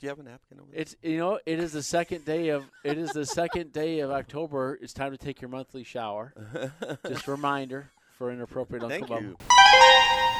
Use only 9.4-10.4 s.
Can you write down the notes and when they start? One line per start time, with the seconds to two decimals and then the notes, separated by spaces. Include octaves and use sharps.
9.50 B5
9.58 G5
9.66 G#5
9.73 C5
9.81 A#5